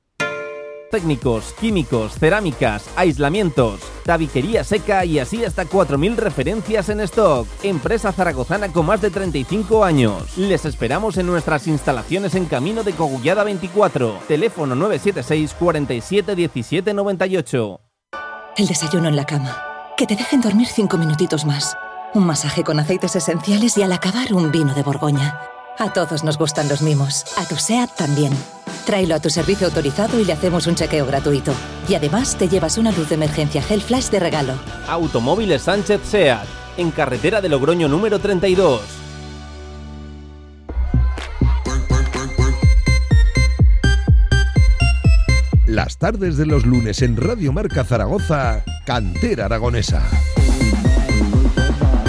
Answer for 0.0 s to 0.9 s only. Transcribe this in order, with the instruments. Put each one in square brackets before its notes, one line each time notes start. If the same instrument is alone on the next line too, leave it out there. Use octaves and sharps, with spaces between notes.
[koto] F4 [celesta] A4 D5 D7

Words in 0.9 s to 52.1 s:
técnicos, químicos, cerámicas, aislamientos, tabiquería seca y así hasta 4.000 referencias en stock. Empresa zaragozana con más de 35 años. Les esperamos en nuestras instalaciones en Camino de Cogullada 24. Teléfono 976 47 17 98. El desayuno en la cama. Que te dejen dormir cinco minutitos más. Un masaje con aceites esenciales y al acabar un vino de Borgoña. A todos nos gustan los mimos. A tu SEAT también. Tráelo a tu servicio autorizado y le hacemos un chequeo gratuito. Y además te llevas una luz de emergencia Gel Flash de regalo. Automóviles Sánchez SEAT, en carretera de Logroño número 32. Las tardes de los lunes en Radio Marca Zaragoza, Cantera Aragonesa.